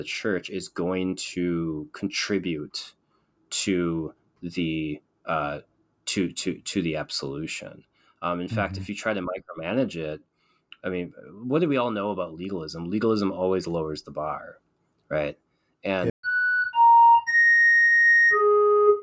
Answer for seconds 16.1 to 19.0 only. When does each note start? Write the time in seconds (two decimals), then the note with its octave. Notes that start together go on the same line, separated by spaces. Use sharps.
16.24 F#6
16.74 A#5
17.27 A#6
18.33 G#4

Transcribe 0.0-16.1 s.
church is going to contribute to the uh, to to to the absolution. Um, in mm-hmm. fact, if mm-hmm. you try to micromanage it, I mean, what do we all know about legalism? Legalism always lowers the bar, right? And